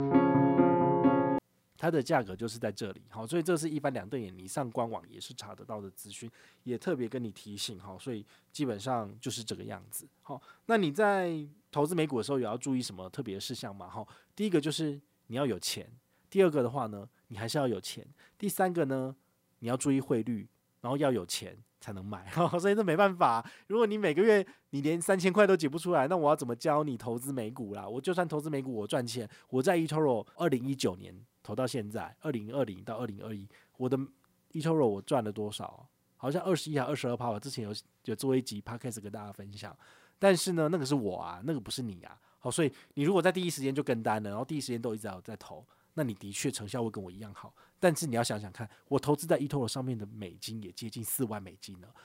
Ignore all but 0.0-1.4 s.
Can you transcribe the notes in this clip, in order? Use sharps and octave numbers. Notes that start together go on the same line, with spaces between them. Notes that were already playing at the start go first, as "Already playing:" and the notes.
Already playing: C#3
F3 C#4
C#3
F3 C#4
C#3
F3 C#4